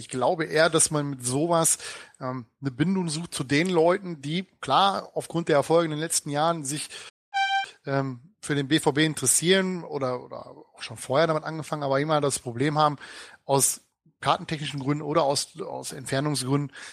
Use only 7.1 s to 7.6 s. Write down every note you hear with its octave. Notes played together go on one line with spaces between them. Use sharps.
G5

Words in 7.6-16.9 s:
ähm, für den BVB interessieren oder, oder auch schon vorher damit angefangen, aber immer das Problem haben, aus kartentechnischen Gründen oder aus, aus Entfernungsgründen